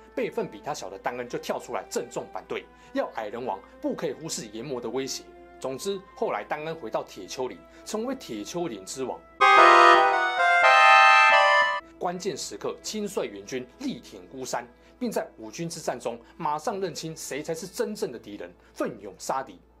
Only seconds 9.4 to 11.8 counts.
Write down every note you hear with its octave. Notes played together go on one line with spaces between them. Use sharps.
G4 G#4 C5 C6 C#6 D#6
F4 G4 B4 D#5 E5 A#5
F#5
C5 F5
D#5 E5 G5 A5 C6
D5 B5 C6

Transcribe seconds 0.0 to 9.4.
辈分比他小的丹恩就跳出来郑重反对，要矮人王不可以忽视炎魔的威胁。总之，后来丹恩回到铁丘陵，成为铁丘陵之王，